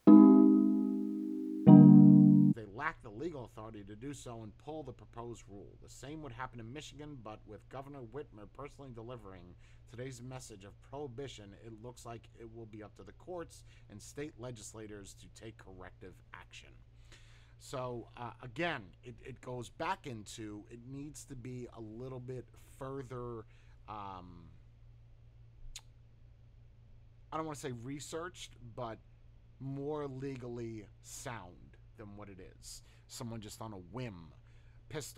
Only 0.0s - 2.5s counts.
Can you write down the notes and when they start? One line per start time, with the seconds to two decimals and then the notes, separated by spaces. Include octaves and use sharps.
0.07 G#3 C4 D#4 G4
1.67 D3 G3 A#3 D4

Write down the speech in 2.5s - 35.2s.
they lacked the legal authority to do so and pull the proposed rule. The same would happen in Michigan, but with Governor Whitmer personally delivering today's message of prohibition, it looks like it will be up to the courts and state legislators to take corrective action. So, uh, again, it, it goes back into it needs to be a little bit further. Um, I don't want to say researched, but more legally sound than what it is. Someone just on a whim, pissed